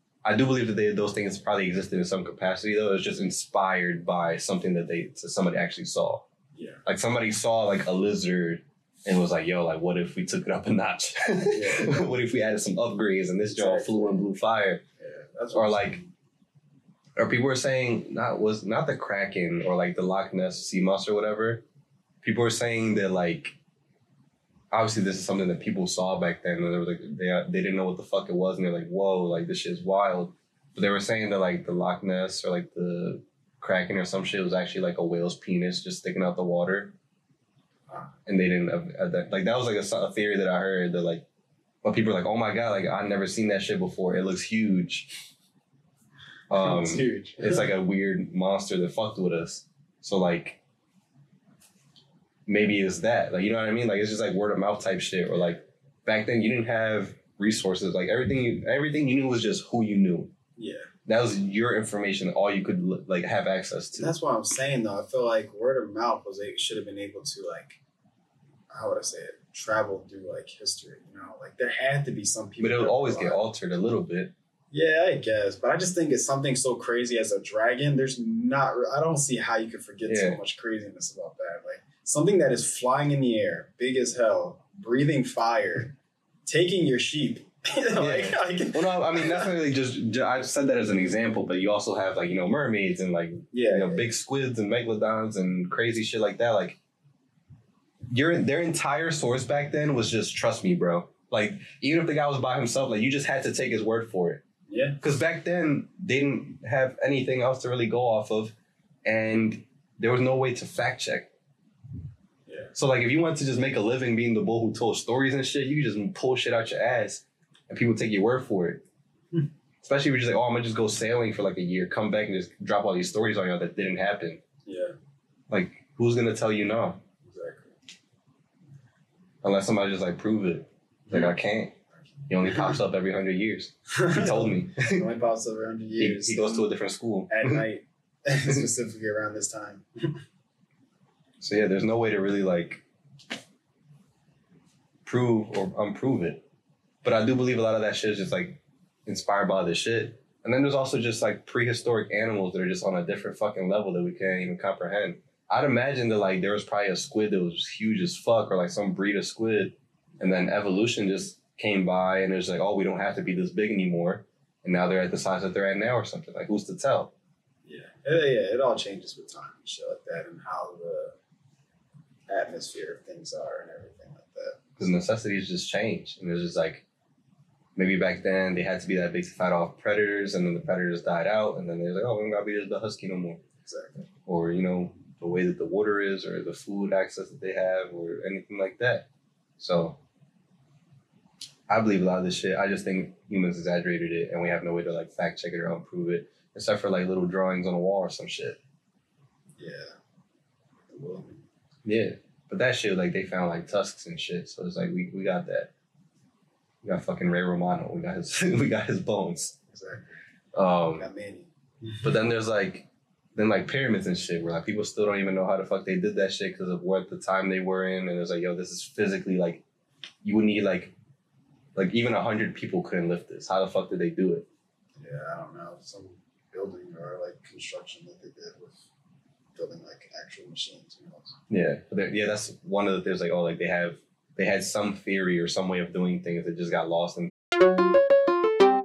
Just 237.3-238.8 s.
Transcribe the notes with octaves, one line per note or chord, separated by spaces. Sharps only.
F4
F#3 F#4 C#5
F4
C#5
C#5
F4
A4
G3 C4 G4